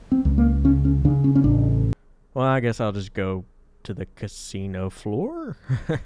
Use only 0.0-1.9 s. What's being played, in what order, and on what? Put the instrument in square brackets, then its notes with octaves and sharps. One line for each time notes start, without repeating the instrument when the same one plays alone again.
[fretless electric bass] C4
C#2
A#3
C#3 C#4
C#4
C#3 D4
C#4
C#4
A1 D4